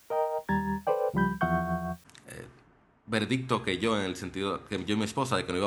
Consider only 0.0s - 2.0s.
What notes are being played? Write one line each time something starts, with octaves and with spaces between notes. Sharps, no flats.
A#4 D#5 G5 A#5
D#2 G3 A#5 G#6 A6
A4 B4 C5 D5 G5
C#2 F3 G3 B5 G6
E2 F3 E5 F#5 C#6 G6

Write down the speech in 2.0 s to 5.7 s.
eh, verdicto que yo en el sentido que yo y mi esposa de que no iba